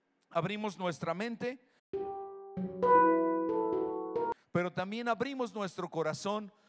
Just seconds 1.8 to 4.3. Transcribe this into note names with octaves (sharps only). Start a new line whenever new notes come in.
G4
F#3
B4
E4
A4
F#4
A#4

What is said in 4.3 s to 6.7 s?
pero también abrimos nuestro corazón